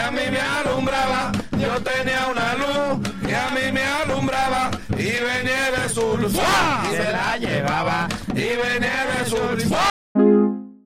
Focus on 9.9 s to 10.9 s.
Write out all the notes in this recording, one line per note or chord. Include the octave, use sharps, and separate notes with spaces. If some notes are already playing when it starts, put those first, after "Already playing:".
G#3 C4 F4 G#4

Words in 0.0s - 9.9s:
a mí me alumbraba. Yo tenía una luz que a mí me alumbraba. Y venía de sur, y se la llevaba. Y venía de sur,